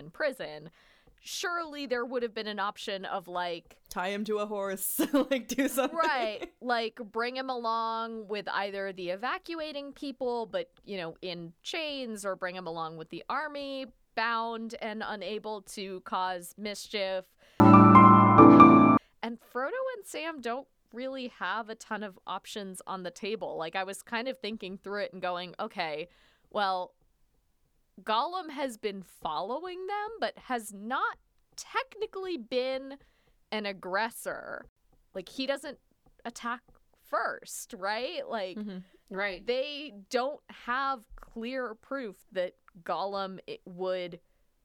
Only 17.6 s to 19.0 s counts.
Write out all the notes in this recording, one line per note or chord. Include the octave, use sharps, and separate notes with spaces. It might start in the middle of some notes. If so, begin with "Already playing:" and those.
Already playing: A2 G3 D4 E6
D6
C6
C3 E3 A3 D4 D6
D6